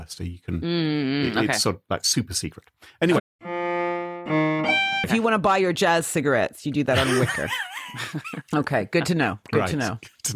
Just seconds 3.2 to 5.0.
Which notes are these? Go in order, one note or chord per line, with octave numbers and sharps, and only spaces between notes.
F3
D#3
G5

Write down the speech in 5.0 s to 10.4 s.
If you want to buy your jazz cigarettes, you do that on Wickr. okay, good to know. Good to know. Good to